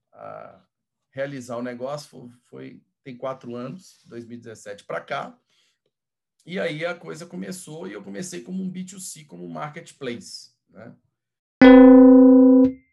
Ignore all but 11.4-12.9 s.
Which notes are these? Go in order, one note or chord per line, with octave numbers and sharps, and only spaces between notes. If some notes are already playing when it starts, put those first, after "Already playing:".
C4 B4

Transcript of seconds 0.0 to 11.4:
a realizar o negócio foi, foi tem quatro anos, 2017 para cá. E aí a coisa começou e eu comecei como um B2C, como um marketplace, né?